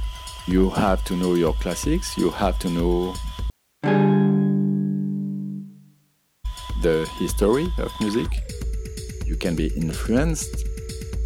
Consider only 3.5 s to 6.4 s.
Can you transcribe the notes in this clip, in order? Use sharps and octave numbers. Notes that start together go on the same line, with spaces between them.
D3 G3 G#4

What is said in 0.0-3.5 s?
you have to know your classics, you have to know